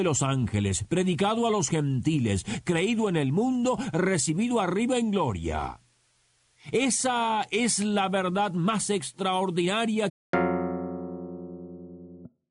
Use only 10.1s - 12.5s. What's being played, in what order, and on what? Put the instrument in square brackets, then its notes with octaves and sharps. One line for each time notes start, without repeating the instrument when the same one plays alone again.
[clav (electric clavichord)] F2 F#3 F5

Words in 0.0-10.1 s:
los ángeles, predicado a los gentiles, creído en el mundo, recibido arriba en gloria. Esa es la verdad más extraordinaria